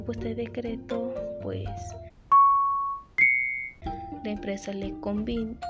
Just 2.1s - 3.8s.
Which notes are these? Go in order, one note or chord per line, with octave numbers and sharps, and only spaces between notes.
C#6
C7 C#7